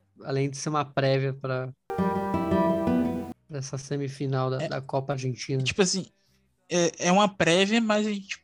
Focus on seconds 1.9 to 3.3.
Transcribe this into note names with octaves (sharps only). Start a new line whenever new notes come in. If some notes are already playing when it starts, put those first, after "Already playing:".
Already playing: G4 A#4
G3
G3
E4
G3
G3
B3
B3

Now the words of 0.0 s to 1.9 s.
além de ser uma prévia para